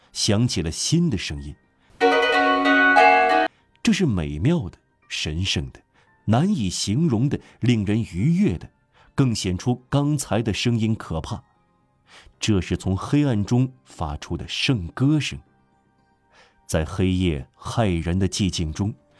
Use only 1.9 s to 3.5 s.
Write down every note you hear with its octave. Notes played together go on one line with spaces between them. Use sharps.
C#4 F#4 A#4 C#5
B4 D#5
B4 D#5
C#4 F#4
C#4 F#4 D#5 F#5
A#3 D#4 F#4 E5 G#5
D#4 F#4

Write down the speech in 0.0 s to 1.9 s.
响起了新的声音，